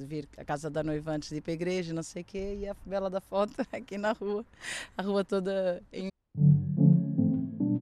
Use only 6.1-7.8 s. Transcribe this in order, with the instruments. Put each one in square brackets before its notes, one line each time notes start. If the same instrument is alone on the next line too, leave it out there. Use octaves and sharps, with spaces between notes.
[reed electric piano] G2 D3 F#3
D3 F3 A3 C#4
G#2 E3 A3 C4
B2 G3 B3 D4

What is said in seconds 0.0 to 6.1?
de vir à casa da noiva antes de ir para a igreja, não sei o quê, e a bela da foto aqui na rua, a rua toda em...